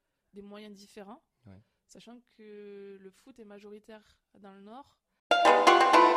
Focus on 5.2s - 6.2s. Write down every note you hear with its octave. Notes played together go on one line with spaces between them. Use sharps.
F5
G3 G#3 A#3 B3
F4 G4 F#5 C#6
C4
A3 B3 E4 F4